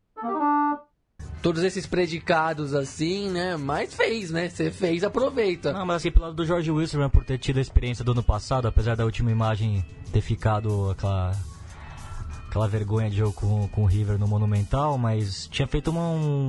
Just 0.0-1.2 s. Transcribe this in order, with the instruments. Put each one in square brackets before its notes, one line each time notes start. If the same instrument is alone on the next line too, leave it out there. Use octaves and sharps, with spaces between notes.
[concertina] A4
A#3
G4
D#4
D4